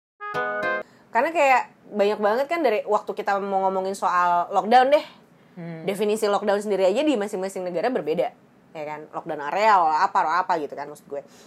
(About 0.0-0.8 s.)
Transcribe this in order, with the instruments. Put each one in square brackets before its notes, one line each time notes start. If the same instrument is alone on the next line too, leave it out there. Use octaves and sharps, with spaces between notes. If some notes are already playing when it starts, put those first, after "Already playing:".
[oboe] G#4
[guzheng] G#3 B3 [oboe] F#5
[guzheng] F4 [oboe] C5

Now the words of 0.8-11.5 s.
Karena kayak banyak banget kan dari waktu kita mau ngomongin soal lockdown deh. Definisi lockdown sendiri aja di masing-masing negara berbeda ya kan lockdown area atau apa atau apa gitu kan maksud gue